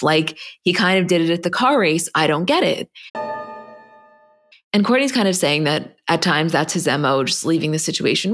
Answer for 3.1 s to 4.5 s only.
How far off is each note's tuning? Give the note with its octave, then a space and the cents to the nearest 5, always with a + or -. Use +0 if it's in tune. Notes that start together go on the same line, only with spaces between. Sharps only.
D#5 -40 A5 -10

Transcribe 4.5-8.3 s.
And Kourtney's kind of saying that at times that's his MO, just leaving the situation,